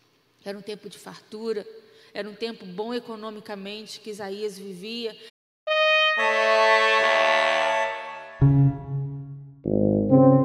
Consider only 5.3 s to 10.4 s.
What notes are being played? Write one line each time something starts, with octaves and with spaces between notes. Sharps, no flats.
D#5
A3 C#5 E5 A5
D#2
C#3
G#1
C#3 C4